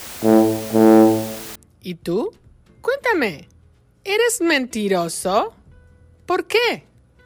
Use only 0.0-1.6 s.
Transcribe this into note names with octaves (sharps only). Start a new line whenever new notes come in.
A2
A2